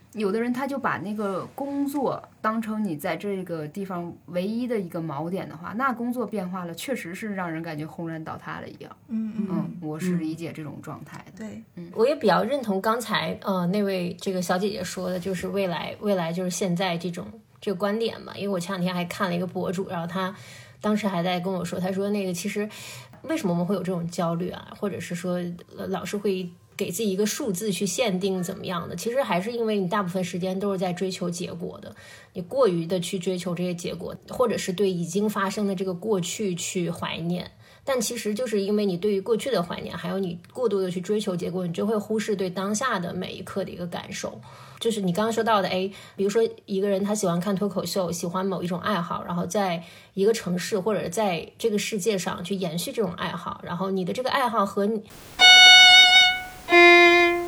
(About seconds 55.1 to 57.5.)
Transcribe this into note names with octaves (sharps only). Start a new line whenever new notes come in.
F#5
F4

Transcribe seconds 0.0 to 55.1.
有的人他就把那个工作当成你在这个地方唯一的一个锚点的话，那工作变化了，确实是让人感觉轰然倒塌了一样。嗯嗯，嗯，我是理解这种状态的。对，嗯我也比较认同刚才呃那位这个小姐姐说的，就是未来未来就是现在这种这个观点嘛。因为我前两天还看了一个博主，然后他当时还在跟我说，他说那个其实为什么我们会有这种焦虑啊，或者是说呃老是会。给自己一个数字去限定怎么样的，其实还是因为你大部分时间都是在追求结果的，你过于的去追求这些结果，或者是对已经发生的这个过去去怀念。但其实就是因为你对于过去的怀念，还有你过度的去追求结果，你就会忽视对当下的每一刻的一个感受。就是你刚刚说到的，哎，比如说一个人他喜欢看脱口秀，喜欢某一种爱好，然后在一个城市或者在这个世界上去延续这种爱好，然后你的这个爱好和